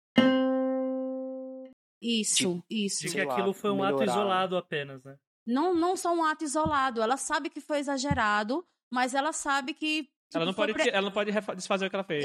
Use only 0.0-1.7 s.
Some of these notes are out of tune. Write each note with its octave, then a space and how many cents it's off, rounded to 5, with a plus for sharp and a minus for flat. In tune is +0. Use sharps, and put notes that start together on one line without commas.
C4 +0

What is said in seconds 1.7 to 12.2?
Isso, isso. De Sei que lá, aquilo foi um ato melhorar. isolado apenas, né? Não, não só um ato isolado. Ela sabe que foi exagerado, mas ela sabe que. tipo, ela, não pode, pre- ela não pode desfazer o que ela fez.